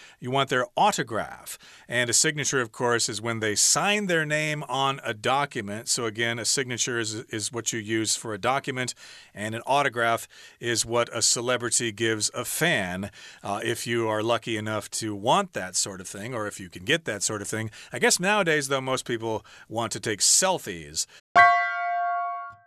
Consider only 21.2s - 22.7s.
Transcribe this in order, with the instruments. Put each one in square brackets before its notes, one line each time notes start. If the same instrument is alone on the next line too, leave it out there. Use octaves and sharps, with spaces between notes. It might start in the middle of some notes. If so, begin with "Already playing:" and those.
[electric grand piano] F5 C#6 G6 B6